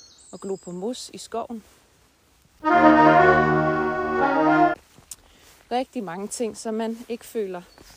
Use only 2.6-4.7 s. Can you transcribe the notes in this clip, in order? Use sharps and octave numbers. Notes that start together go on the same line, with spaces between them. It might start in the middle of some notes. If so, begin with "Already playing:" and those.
D#4
D#2 F4
D#4
D#2 D#4
F4
D#2 F#4
D#3
D#2
D#2
D#3
C#4
D#4
D#3
F4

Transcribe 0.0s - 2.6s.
og glo på mos i skoven.